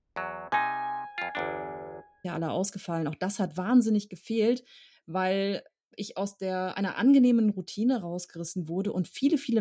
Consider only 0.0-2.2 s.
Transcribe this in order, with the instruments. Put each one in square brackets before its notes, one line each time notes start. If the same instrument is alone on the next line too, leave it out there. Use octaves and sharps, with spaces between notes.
[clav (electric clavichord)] E2 F#3
[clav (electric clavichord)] C3 D#4 [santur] G#5
[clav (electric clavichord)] F2 F4
G1 E2 D4